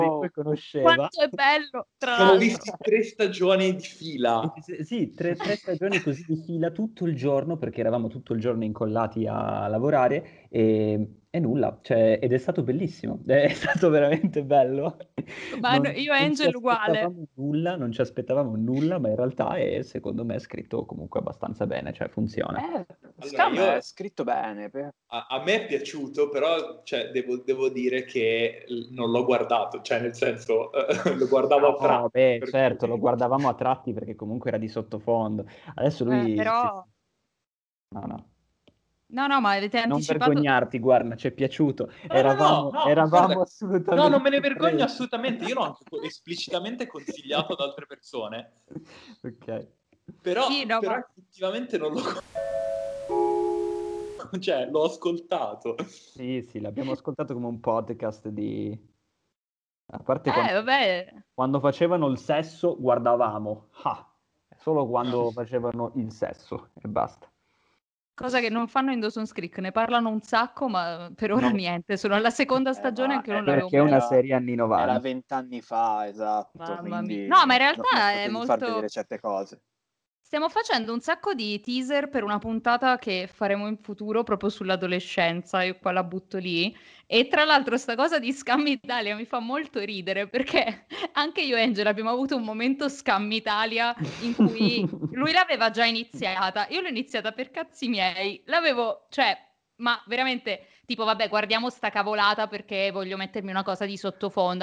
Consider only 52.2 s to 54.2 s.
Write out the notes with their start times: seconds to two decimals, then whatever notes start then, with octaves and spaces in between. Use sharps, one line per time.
52.35 C#5 E5
53.09 F4 G#4 G#5